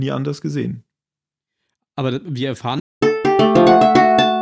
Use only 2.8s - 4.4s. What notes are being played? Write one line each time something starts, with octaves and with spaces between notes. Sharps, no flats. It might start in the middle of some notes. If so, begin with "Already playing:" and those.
A4
G4
A3
F3
F#5
E5
F#4
A5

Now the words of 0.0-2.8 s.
nie anders gesehen. Aber wir erfahren